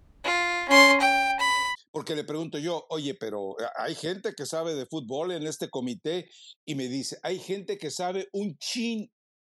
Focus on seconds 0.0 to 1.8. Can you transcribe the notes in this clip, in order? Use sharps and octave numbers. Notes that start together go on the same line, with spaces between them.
F4
C#4 C6
G5
B5